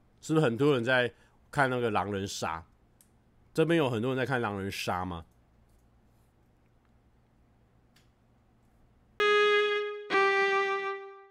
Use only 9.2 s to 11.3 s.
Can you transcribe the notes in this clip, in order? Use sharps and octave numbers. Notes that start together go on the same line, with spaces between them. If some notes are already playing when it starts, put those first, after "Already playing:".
Already playing: G#4
G4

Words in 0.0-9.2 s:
是不是很多人在看那个狼人杀？这边有很多人在看狼人杀吗？